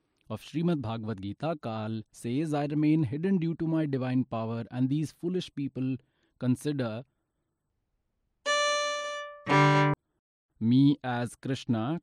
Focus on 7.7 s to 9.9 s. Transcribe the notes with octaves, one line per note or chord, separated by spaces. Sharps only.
D5
D3 G3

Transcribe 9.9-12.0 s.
me as Krishna,